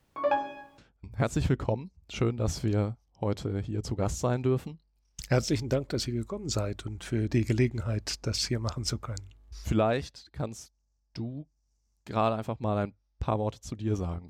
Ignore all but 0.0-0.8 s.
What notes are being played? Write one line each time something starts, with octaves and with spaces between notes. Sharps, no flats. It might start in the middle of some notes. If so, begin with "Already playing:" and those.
C#6
D5
G#5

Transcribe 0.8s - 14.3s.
Herzlich willkommen. Schön, dass wir heute hier zu Gast sein dürfen. Herzlichen Dank, dass ihr gekommen seid und für die Gelegenheit, das hier machen zu können. Vielleicht kannst du gerade einfach mal ein paar Worte zu dir sagen.